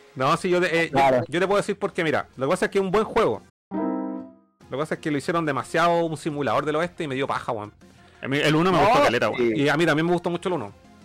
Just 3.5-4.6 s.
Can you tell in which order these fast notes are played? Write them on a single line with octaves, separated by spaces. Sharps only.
G3 D#4 E4 A#4 C4